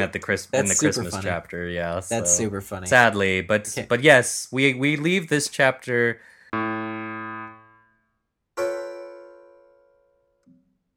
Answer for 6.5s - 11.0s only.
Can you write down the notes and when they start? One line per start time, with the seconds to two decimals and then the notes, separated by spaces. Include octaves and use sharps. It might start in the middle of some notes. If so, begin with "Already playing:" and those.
6.53 A2
8.57 F4 A4 B4 C#5 G5 B5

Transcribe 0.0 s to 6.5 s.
at the Chris in the Christmas funny. chapter. Yeah, that's super funny. Sadly, but Okay. but yes, we we leave this chapter